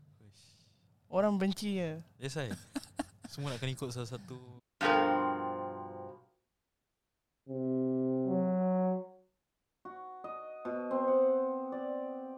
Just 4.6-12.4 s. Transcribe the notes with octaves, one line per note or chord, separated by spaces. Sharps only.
G2 B2 F3 C4 A#4
C3
F#3
F#4
D#5
B2
C4
F#5
D5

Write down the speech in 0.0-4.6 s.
orang benci ya yes I semua nak kena ikut salah satu